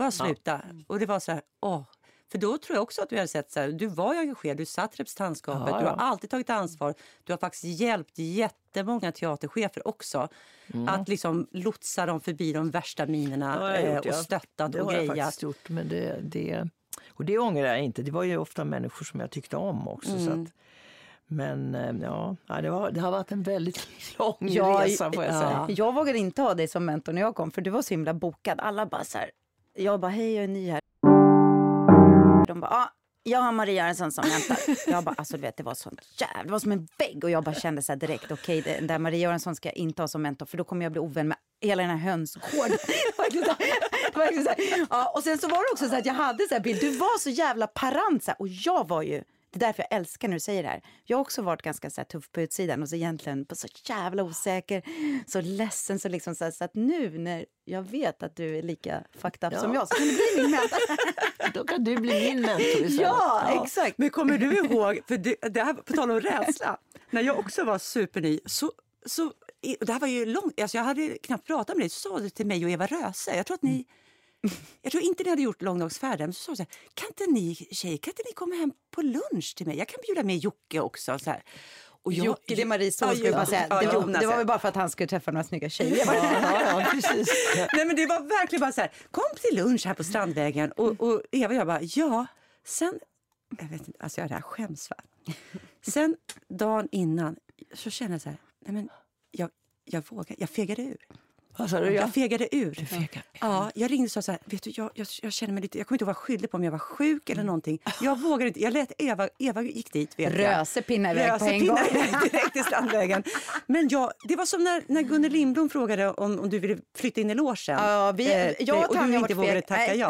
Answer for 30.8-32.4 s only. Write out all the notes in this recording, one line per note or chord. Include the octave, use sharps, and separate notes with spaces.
D3 G3 D4 G4
F#2 D#3 G3